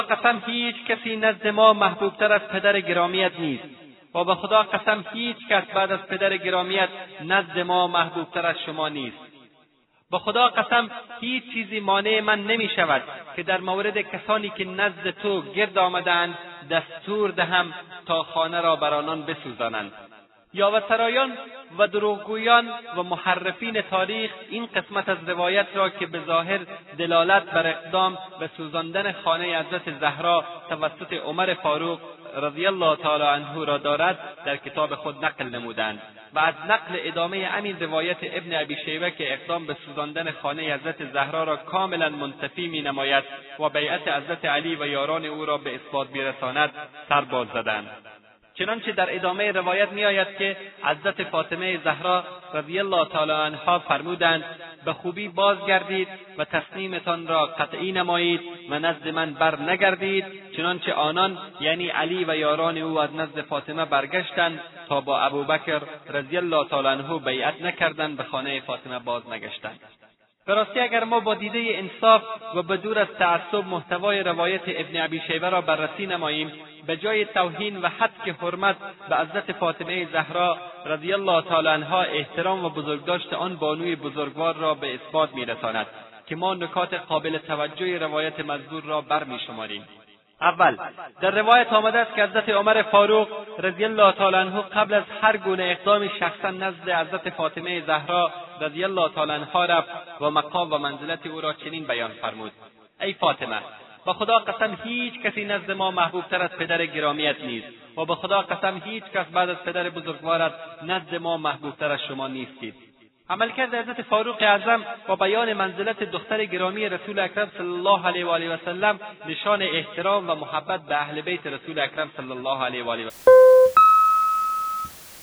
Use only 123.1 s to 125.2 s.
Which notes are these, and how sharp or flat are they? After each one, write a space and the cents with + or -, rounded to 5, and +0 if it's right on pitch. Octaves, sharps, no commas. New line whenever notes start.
C5 -30
E6 -40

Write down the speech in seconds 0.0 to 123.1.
قسم هیچ کسی نزد ما محبوبتر از پدر گرامیت نیست. و به خدا قسم هیچ کس بعد از پدر گرامیت نزد ما محبوبتر از شما نیست. به خدا قسم هیچ چیزی مانع من نمی شود که در مورد کسانی که نزد تو گرد آمدند دستور دهم تا خانه را بر آنان بسوزانند. سرایان و دروغگویان و محرفین تاریخ این قسمت از روایت را که به ظاهر دلالت بر اقدام به سوزاندن خانه حضرت زهرا توسط عمر فاروق رضی الله تعالی عنه را دارد در کتاب خود نقل نمودند و از نقل ادامه همین روایت ابن ابی شیبه که اقدام به سوزاندن خانه حضرت زهرا را کاملا منتفی می نماید و بیعت حضرت علی و یاران او را به اثبات میرساند سر باز زدند. چنانچه در ادامه روایت میآید که حضرت فاطمه زهرا رضی الله تعالی عنها فرمودند به خوبی بازگردید و تصمیمتان را قطعی نمایید و نزد من بر نگردید. چنانچه آنان یعنی علی و یاران او از نزد فاطمه برگشتند تا با ابوبکر رضی الله تعالی عنه بیعت نکردند به خانه فاطمه باز نگشتند به راستی اگر ما با دیده انصاف و به دور از تعصب محتوای روایت ابن ابی شیبه را بررسی نماییم به جای توهین و حد حرمت به حضرت فاطمه زهرا رضی الله تعالی عنها احترام و بزرگداشت آن بانوی بزرگوار را به اثبات میرساند که ما نکات قابل توجه روایت مذکور را برمیشماریم. اول در روایت آمده است که حضرت عمر فاروق رضی الله تعالی عنه قبل از هر گونه اقدامی شخصا نزد حضرت فاطمه زهرا رضی الله تعالی عنها رفت و مقام و منزلت او را چنین بیان فرمود. ای فاطمه به خدا قسم هیچ کسی نزد ما محبوبتر از پدر گرامیت نیست و به خدا قسم هیچ کس بعد از پدر بزرگوارت نزد ما محبوبتر از شما نیستید. عملکرد حضرت فاروق اعظم با بیان منزلت دختر گرامی رسول اکرم صلی الله علیه و آله و سلم نشان احترام و محبت به اهل بیت رسول اکرم صلی الله علیه و آله